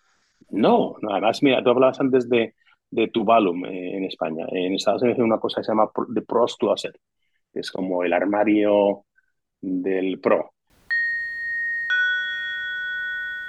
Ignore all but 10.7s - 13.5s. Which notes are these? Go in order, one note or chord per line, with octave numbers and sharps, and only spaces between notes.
A#6
F#6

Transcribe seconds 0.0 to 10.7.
No, además, mira, tú hablabas antes de, de Tuvalu eh, en España. En Estados Unidos hay una cosa que se llama The Pro's Closet, que es como el armario del pro,